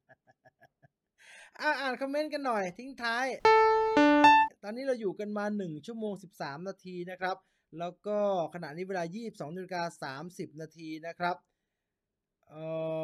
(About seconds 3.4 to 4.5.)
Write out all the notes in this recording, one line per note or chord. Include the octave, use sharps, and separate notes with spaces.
A4
D4
A5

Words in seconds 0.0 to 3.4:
อาอ่านคอมเมนต์กันหน่อย ทิ้งท้าย